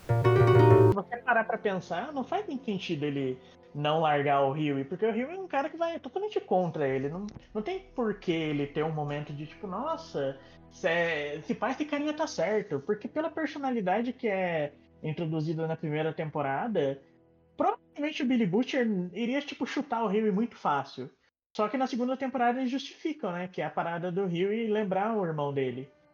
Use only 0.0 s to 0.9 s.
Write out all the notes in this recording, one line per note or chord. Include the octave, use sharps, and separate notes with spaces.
A#2
A#2 F#4
A#2 G4
F#4
A#2 D#4
A2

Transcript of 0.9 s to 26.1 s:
você parar pra pensar, não faz nem sentido ele não largar o Rio, porque o Rio é um cara que vai totalmente contra ele. Não, não tem por que ele ter um momento de tipo, nossa, se, se faz esse carinha tá certo. Porque pela personalidade que é introduzida na primeira temporada, provavelmente o Billy Butcher iria tipo chutar o Rio muito fácil. Só que na segunda temporada eles justificam, né? Que é a parada do Rio e lembrar o irmão dele.